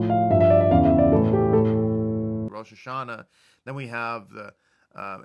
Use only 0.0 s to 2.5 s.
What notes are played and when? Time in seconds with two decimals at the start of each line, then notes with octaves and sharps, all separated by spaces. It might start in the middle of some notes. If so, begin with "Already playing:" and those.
Already playing: A2 F3
0.10 F5
0.30 G2 F3 E5
0.41 E5
0.50 D5
0.61 E5
0.71 E2 C#3 E3 F5
0.85 E5
0.98 D5
1.12 E3 A4
1.15 A2
1.33 G4
1.52 A2 A4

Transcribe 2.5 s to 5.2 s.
Rosh Hashanah. Then we have the uh,